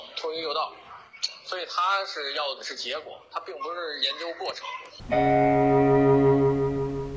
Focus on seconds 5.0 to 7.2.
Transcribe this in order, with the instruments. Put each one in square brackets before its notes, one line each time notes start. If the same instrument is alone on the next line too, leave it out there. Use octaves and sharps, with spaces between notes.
[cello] C#3 [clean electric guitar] D#5 F#5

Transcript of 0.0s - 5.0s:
脱离六道。所以他是要的是结果，他并不是研究过程。